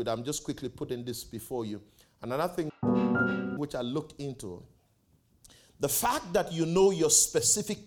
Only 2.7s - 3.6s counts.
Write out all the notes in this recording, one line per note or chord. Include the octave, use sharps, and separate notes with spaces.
B2 G3 A#3
B2 G3 C4 F6